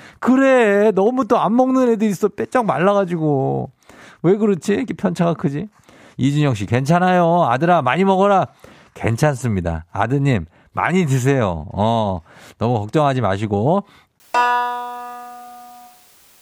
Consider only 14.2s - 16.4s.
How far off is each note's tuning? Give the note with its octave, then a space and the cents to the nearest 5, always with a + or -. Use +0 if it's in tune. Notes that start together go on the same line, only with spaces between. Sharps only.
B3 -25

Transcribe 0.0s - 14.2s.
그래, 너무 또 안 먹는 애들 있어. 빼짝 말라가지고. 왜 그렇지? 이렇게 편차가 크지? 이준영 씨, 괜찮아요. 아들아, 많이 먹어라. 괜찮습니다. 아드님, 많이 드세요. 어, 너무 걱정하지 마시고.